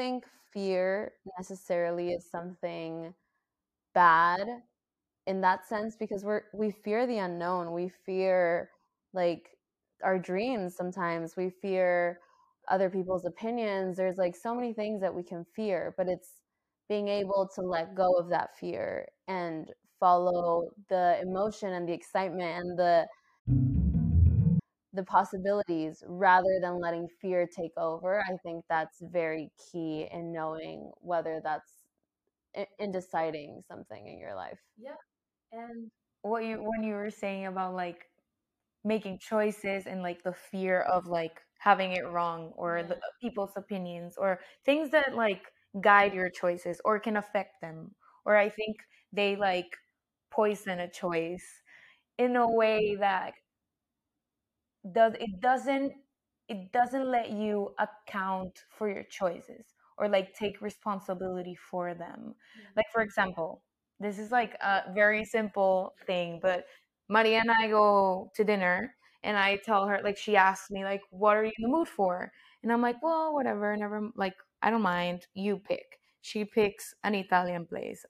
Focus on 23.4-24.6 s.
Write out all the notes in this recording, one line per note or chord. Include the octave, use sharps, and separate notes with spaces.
G#1 C3 B3 C#4
C#2 E3 F#3 G3
G2 E3 A#3
E2 G#2 C#3
A2 D3 G#3
D3 D#3 F3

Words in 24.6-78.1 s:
the possibilities rather than letting fear take over. I think that's very key in knowing whether that's in, in deciding something in your life. Yeah. And what you when you were saying about like making choices and like the fear of like having it wrong or the people's opinions or things that like guide your choices or can affect them or i think they like poison a choice in a way that does it doesn't it doesn't let you account for your choices or like take responsibility for them. Mm-hmm. Like for example this is like a very simple thing but maria and i go to dinner and i tell her like she asks me like what are you in the mood for? And i'm like well whatever never like i don't mind. You pick. She picks an italian place